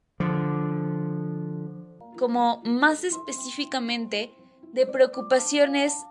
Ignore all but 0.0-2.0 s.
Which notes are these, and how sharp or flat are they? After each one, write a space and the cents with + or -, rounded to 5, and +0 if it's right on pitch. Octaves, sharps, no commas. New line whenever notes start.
D3 +0 F3 +0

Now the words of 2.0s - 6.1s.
como más específicamente de preocupaciones